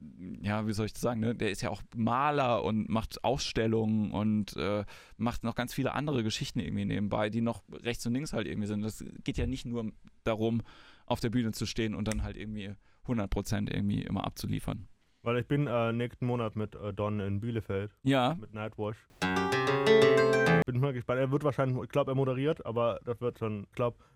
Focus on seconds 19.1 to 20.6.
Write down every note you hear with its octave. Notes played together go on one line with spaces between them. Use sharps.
F#2
G4
C3
C#3
A3
C3
C5
G5
E2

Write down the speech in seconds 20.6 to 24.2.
Bin mal gespannt. Er wird wahrscheinlich, ich glaube, er moderiert, aber das wird schon, ich glaube,